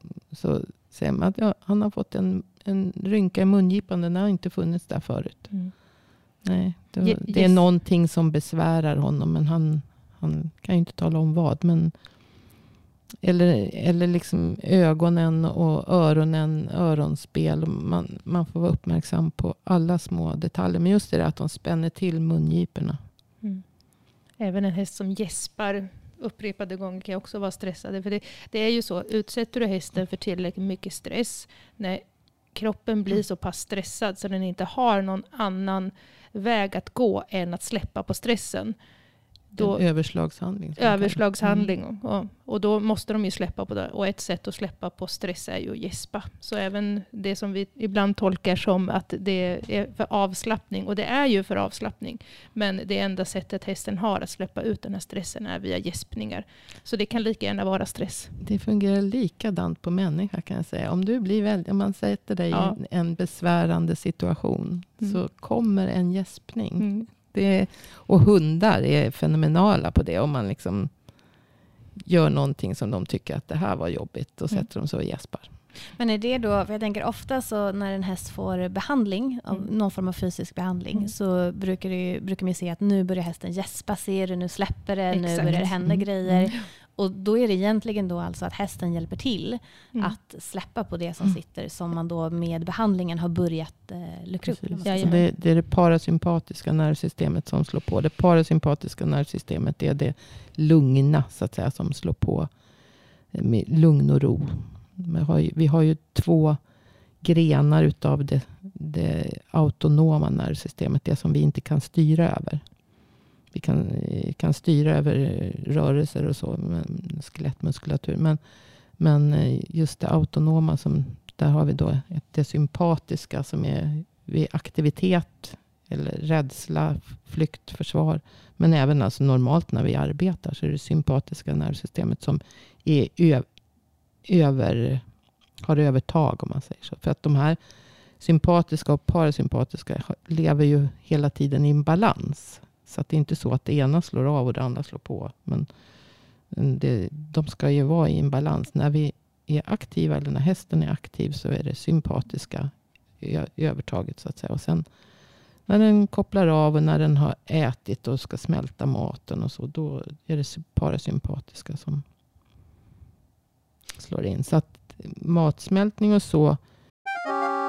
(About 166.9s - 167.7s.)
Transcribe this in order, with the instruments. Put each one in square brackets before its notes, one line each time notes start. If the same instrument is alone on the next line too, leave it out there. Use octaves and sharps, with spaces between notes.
[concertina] G5
F5
C#4 G4 D#5
F5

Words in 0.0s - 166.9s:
Så säger man att ja, han har fått en, en rynka i mungipan. Den har inte funnits där förut. Mm. Nej, det, det, är någonting som besvärar honom. Men han, han kan ju inte tala om vad. Men eller, eller liksom ögonen och öronen, öronspel. Man, man får vara uppmärksam på alla små detaljer. Men just det att de spänner till mungiporna. Mm. Även en häst som gäspar upprepade gånger kan också vara stressade. För det, det är ju så, utsätter du hästen för tillräckligt mycket stress, när kroppen blir så pass stressad så den inte har någon annan väg att gå än att släppa på stressen, då, en överslagshandling. Överslagshandling. Mm. Och, och då måste de ju släppa på det. Och ett sätt att släppa på stress är ju att gäspa. Så även det som vi ibland tolkar som att det är för avslappning. Och det är ju för avslappning. Men det enda sättet hästen har att släppa ut den här stressen är via gäspningar. Så det kan lika gärna vara stress. Det fungerar likadant på människa kan jag säga. Om, du blir väldigt, om man sätter dig ja. i en besvärande situation. Mm. Så kommer en gäspning. Mm. Det, och hundar är fenomenala på det. Om man liksom gör någonting som de tycker att det här var jobbigt. Då mm. sätter de sig och gäspar. Men är det då, för jag tänker ofta så när en häst får behandling, mm. någon form av fysisk behandling, mm. så brukar, det, brukar man se att nu börjar hästen gäspa, ser du, nu släpper det, Exakt. nu börjar det hända mm. grejer. Och då är det egentligen då alltså att hästen hjälper till mm. att släppa på det som mm. sitter, som man då med behandlingen har börjat eh, luckra upp. Ja, det, det, är det parasympatiska nervsystemet som slår på. Det parasympatiska nervsystemet är det lugna, så att säga, som slår på med lugn och ro. Vi har ju, vi har ju två grenar utav det, det autonoma nervsystemet, det som vi inte kan styra över. Vi kan, eh, kan styra över eh, rörelser och så, skelettmuskulatur. Men, men eh, just det autonoma, som, där har vi då det sympatiska som är vid aktivitet eller rädsla, flykt, försvar. Men även alltså normalt när vi arbetar så är det sympatiska nervsystemet som är över, har övertag om man säger så. För att de här sympatiska och parasympatiska lever ju hela tiden i en balans. Så att det är inte så att det ena slår av och det andra slår på. Men det, de ska ju vara i en balans. När vi är aktiva, eller när hästen är aktiv, så är det sympatiska övertaget så att säga. Och sen när den kopplar av och när den har ätit och ska smälta maten och så, då är det parasympatiska som slår in. Så att matsmältning och så